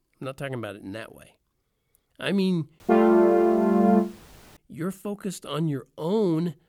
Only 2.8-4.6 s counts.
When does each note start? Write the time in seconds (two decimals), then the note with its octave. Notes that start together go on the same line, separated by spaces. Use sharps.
2.89 G3 A3 F4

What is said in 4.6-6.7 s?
you're focused on your own